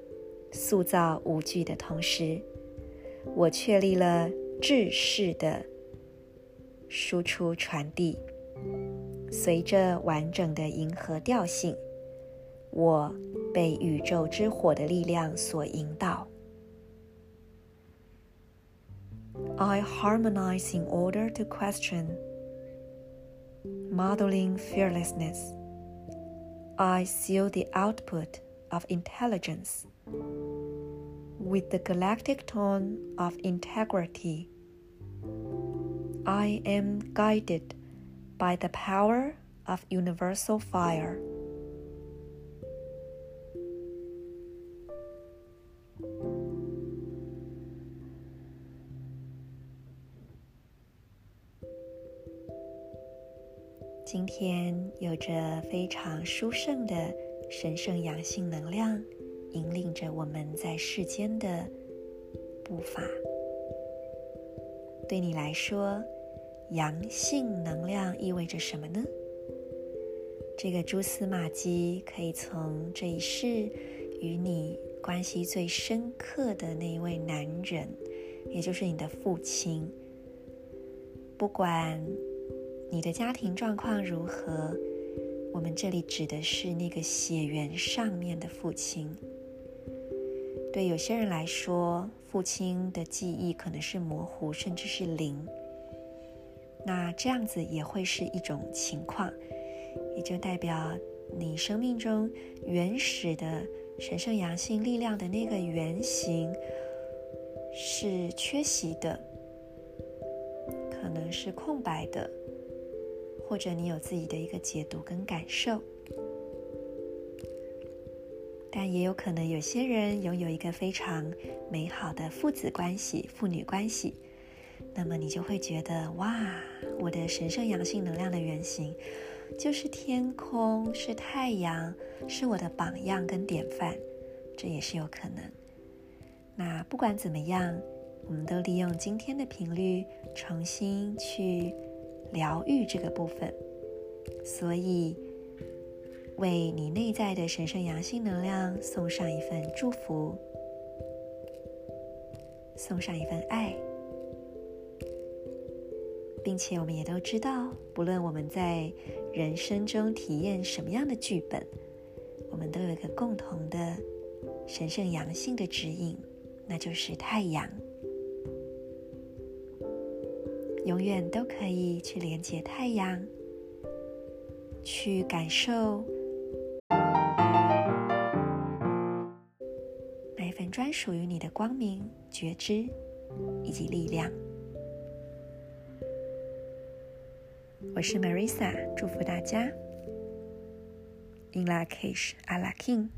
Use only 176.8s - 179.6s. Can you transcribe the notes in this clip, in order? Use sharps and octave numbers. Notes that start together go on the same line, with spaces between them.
F2 D#3 G3 F5 A5
G5 A#5
A2 F3 F5 A5
F5 A5
D#5 G5
A#2 G3
D5 F5
F2 D3 G3
A#2 F3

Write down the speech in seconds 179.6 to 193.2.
那份专属于你的光明、觉知以及力量。我是 Marisa，祝福大家。In Lak'ech Ala K'in